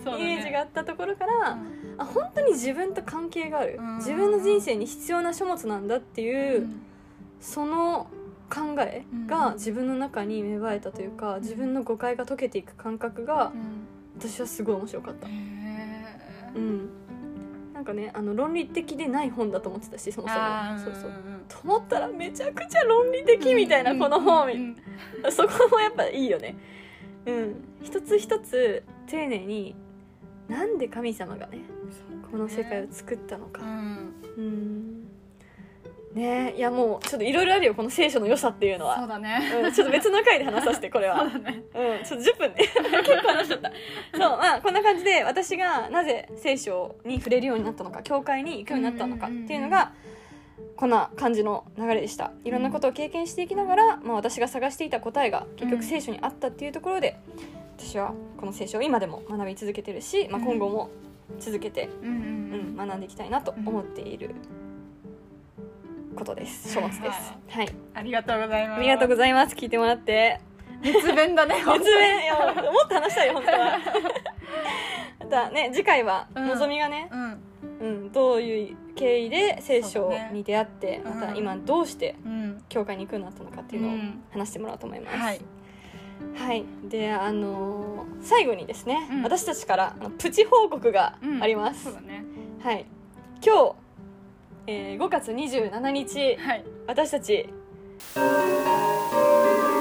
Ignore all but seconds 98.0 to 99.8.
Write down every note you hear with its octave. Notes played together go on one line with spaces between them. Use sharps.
G3 C#4 C5 D#5 A#5
G3 G#3 F#4
D#3 G#3 C#5 D#5 G#5 A#5
G3 A#3 D#4 C5 D5
G#3 D4 G4 G#4
G3 C#4 D#4 A4 C#5